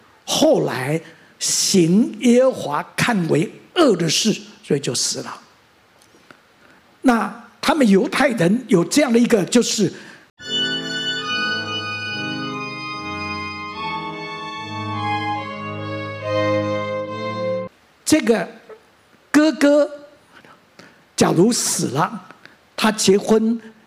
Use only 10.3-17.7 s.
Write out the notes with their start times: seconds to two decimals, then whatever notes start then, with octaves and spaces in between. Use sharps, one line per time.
10.41 C3 E3 A3 F#6 A6
10.83 F#6 A6
11.24 G#2 E3 A3 D#6 F#6
11.66 D#6 F#6
12.07 C3 D#3 G#3
12.49 C6 D#6
12.91 F#2 D#3 G#3
13.73 E2 D#3 G#3 A5 C#6
14.15 A5 C#6
14.57 G#2 D#3 A3
14.98 G#5 C6
15.40 G#2 D#3 G#3 C#5
15.82 C#5
16.23 G#2 D#3 G#3 C5 D#5
16.64 C5
17.06 A2 F#3 A3 C5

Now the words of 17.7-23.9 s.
这个哥哥，假如死了，他结婚，